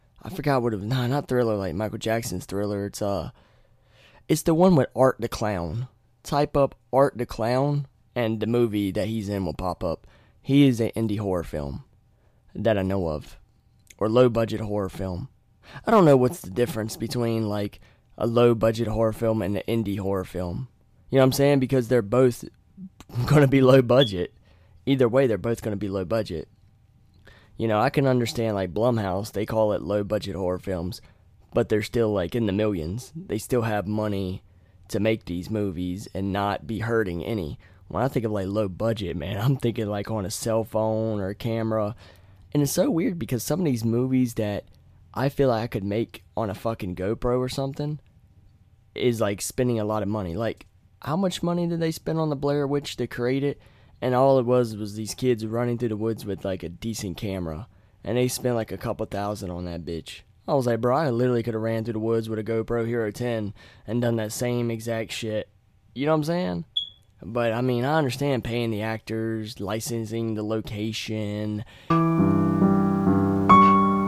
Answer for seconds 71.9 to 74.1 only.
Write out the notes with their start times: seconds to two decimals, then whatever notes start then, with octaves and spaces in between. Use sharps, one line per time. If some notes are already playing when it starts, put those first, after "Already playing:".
Already playing: E3 D6
72.18 G2
72.61 G3
73.06 G2
73.49 G3 C#6